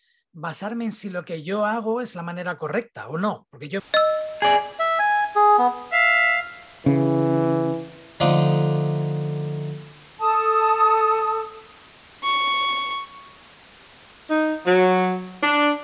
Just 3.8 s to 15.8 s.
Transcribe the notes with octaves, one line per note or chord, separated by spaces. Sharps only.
D#5 E6
G#4 D5
E5
G#5
G#4
B3
E5 F5
C#3 E3
D3 F3 A3 D4 D#4
A4 A5 D#6
C#6
D#4
F#3
D4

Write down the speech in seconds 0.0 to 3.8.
basarme en si lo que yo hago es la manera correcta o no, porque yo